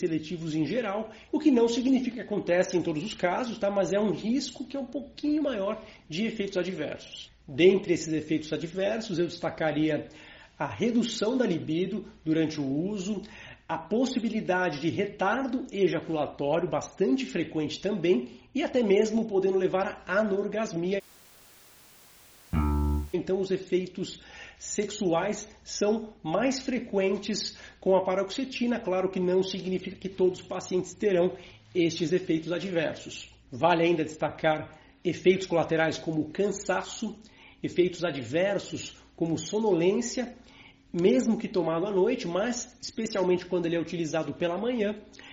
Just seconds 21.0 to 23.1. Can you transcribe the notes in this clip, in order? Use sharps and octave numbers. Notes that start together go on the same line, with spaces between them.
D2